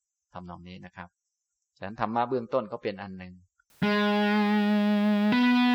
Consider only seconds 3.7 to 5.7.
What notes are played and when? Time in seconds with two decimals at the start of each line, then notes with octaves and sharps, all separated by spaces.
3.83 G#3
5.32 B3